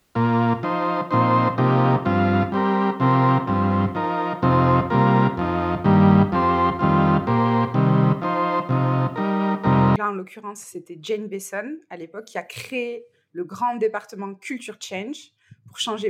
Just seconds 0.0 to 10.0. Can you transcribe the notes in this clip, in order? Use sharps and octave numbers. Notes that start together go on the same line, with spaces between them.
A#2 A#3 F4
F3 D#4 C5
A#2 F3 C4 D#4 C5
C3 F3 A#3 D#4 G4
G2 F3 C4 F4
G3 C4 G4 A#4
C3 F3 C4 G4 A#4
G2 F3 C4
F3 D#4 A#4
F2 C3 F3 C4 D#4
C3 G3 A#3 F4 A#4
F2 F3 D#4
G2 D#3 G3 A#3
F2 F3 C4 G4 C5
F2 D#3 G3 C4 F4
A#2 A#3 G4 C5
C3 D#3 G3
F3 D#4 C5
C3 F3 D#4
G3 D#4 A#4
F2 C3 G3 D#4 A#4